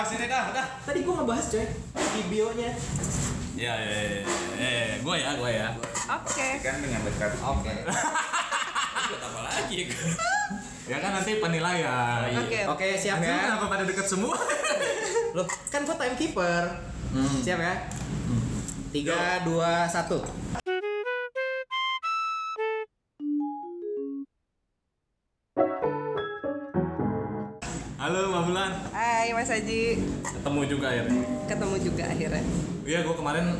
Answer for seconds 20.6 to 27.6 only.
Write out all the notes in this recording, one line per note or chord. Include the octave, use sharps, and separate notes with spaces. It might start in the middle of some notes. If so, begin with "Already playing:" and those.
F#4
G#4
B4
C5
C6
E6
A4
D4
G#5
F4
G#4
C#4
C#4 D#4 F#4 C#5 E5
D3 A4 B4
G#4 E6 G#6
C#4 D4
E2 F#3
D2 G#2 B2 D3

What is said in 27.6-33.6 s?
halo Mbak Bulan Hai Mas Haji. ketemu juga akhirnya Ketemu juga akhirnya. Iya, gue kemarin